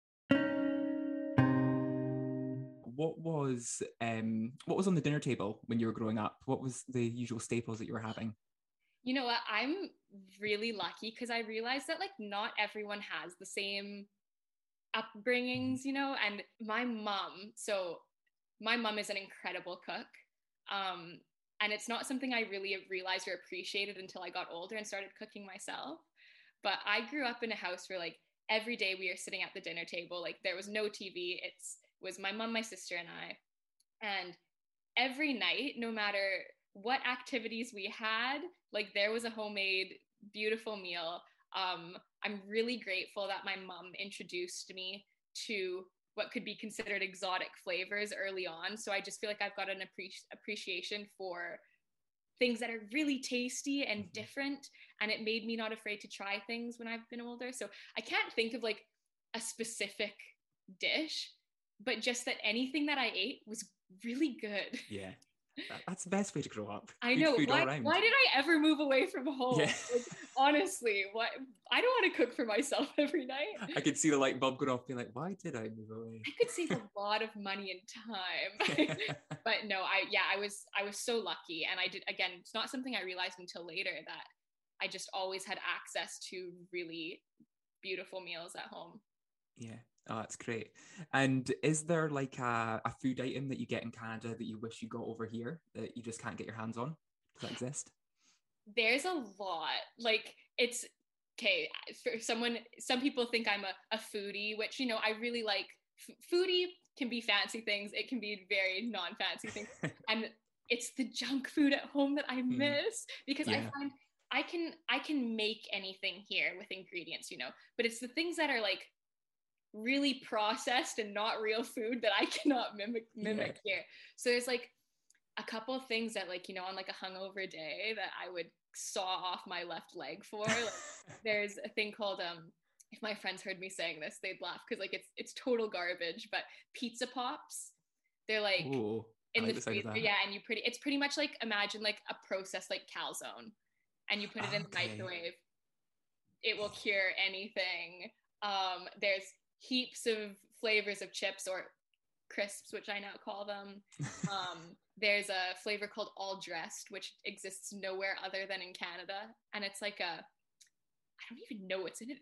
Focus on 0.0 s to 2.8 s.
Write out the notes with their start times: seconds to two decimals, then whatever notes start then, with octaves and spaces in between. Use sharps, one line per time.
0.31 C#4 D#4
1.38 C3 D#4